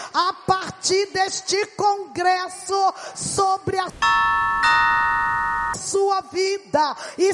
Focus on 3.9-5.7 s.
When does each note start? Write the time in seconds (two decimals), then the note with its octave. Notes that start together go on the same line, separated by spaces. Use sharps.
4.02 A#5 C#6 E6 A6
4.63 A#5 D#6 F#6 A#6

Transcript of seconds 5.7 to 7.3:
sua vida. E